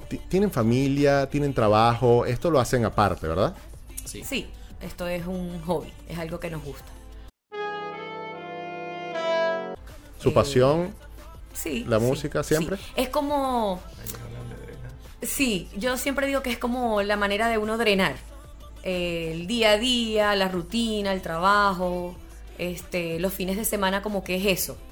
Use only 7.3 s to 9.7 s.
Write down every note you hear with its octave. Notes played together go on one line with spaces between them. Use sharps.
G2 E3 A3 G#4
A4
F4
C#3 F#3 A#3 E4